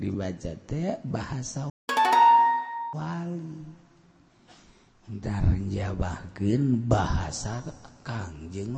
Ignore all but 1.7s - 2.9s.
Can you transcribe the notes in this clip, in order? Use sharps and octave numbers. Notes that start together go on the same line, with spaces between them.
C#5
A5
F#4
A#5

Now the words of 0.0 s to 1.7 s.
dibaca teh bahasa